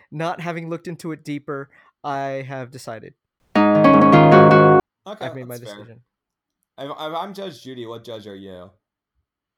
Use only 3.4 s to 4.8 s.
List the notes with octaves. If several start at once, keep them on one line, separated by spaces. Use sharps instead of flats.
G#2 D#4
D#3
C#4
G#2
C#4
D#3 F4
G#2 F#4
G#2 F#4